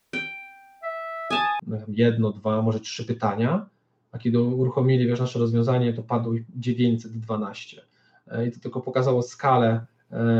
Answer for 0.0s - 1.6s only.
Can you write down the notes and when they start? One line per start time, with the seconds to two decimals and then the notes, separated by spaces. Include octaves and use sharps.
0.13 G5
0.83 E5
1.30 G#5 A5 D#6